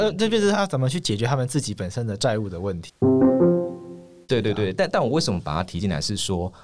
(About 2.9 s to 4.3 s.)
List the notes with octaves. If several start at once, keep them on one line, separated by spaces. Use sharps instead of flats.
C3
C4
F3